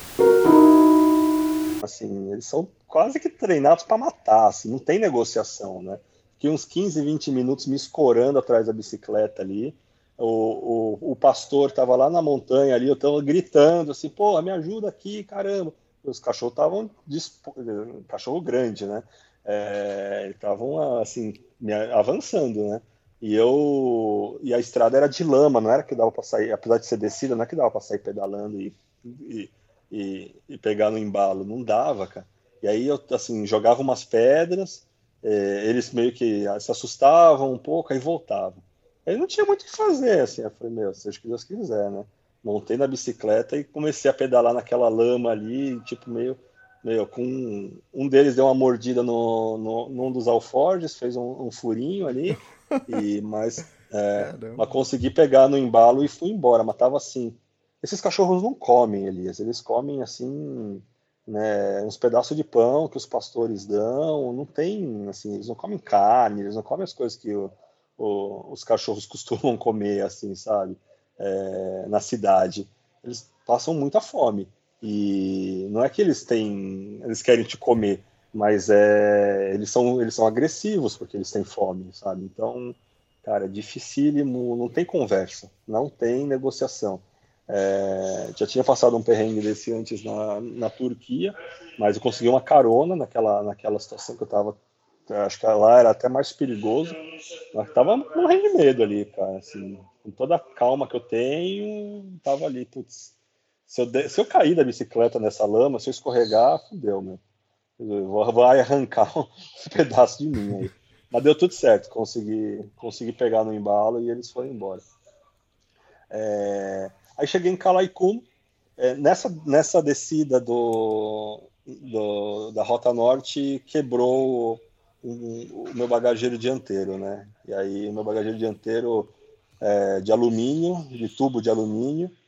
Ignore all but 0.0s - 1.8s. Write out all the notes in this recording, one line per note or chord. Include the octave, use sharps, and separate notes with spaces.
F#4 A#4
D#4 E4 F#4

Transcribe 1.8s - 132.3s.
assim, eles são quase que treinados para matar, assim, não tem negociação, né? Fiquei uns 15, 20 minutos me escorando atrás da bicicleta ali. O, o, o pastor estava lá na montanha ali, eu estava gritando assim, pô, me ajuda aqui, caramba. Os cachorros estavam, cachorro grande, né? É, estavam assim, avançando, né? E eu e a estrada era de lama, não era que dava para sair, apesar de ser descida, não é que dava para sair pedalando e, e, e, e, pegar no embalo, não dava, cara. E aí eu assim jogava umas pedras, é, eles meio que se assustavam um pouco, aí voltavam. Aí não tinha muito o que fazer, assim, eu falei, meu, seja o que Deus quiser, né? Montei na bicicleta e comecei a pedalar naquela lama ali, tipo, meio, meio com... Um deles deu uma mordida no, no, num dos alforjes, fez um, um furinho ali, e, mas, é, mas consegui pegar no embalo e fui embora, mas tava assim... Esses cachorros não comem, Elias, eles comem, assim, né, uns pedaços de pão que os pastores dão, não tem, assim, eles não comem carne, eles não comem as coisas que o, o, os cachorros costumam comer, assim, sabe, é, na cidade. Eles passam muita fome e não é que eles têm, eles querem te comer, mas é, eles são, eles são agressivos porque eles têm fome, sabe? Então, cara, é dificílimo, não tem conversa, não tem negociação. É, já tinha passado um perrengue desse antes na, na Turquia, mas eu consegui uma carona naquela, naquela situação que eu tava. Acho que lá era até mais perigoso. Mas tava morrendo de medo ali, cara. Assim, com toda a calma que eu tenho, tava ali, putz. Se eu, de, se eu cair da bicicleta nessa lama, se eu escorregar, fudeu, meu. Vai arrancar um pedaço de mim aí. Mas deu tudo certo, consegui, consegui pegar no embalo e eles foram embora. É, aí cheguei em Calaikum, é, nessa, nessa descida do, do, da Rota Norte, quebrou o, o, meu bagageiro dianteiro, né? E aí meu bagageiro dianteiro é, de alumínio, de tubo de alumínio,